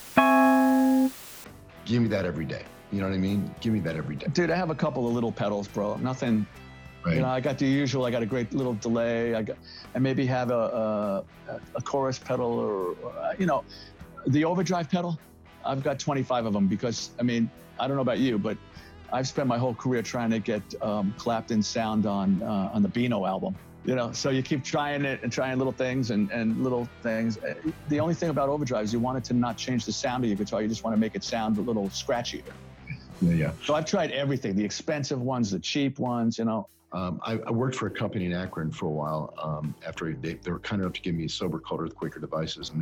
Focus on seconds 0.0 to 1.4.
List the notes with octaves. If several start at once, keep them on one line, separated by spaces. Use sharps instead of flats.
C4 E5 G#5 C#6